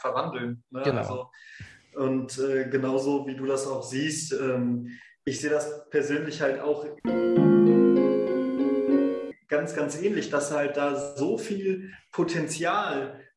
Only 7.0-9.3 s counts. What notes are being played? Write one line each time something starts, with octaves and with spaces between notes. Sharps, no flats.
A#3 F4 C5
D#3 G#3 C#4 F4
C4 F4 A#4
C#4 G#4 C5
C4 F#4 C5
C#4 G#4 C5
C#4 F#4 A#4 C#5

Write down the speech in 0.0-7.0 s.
verwandeln. Ne? Genau. Also, und äh, genauso wie du das auch siehst, ähm, ich sehe das persönlich halt auch